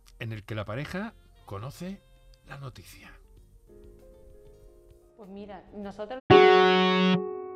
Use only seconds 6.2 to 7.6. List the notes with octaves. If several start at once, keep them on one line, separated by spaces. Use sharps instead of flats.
F#3 F#4 G#4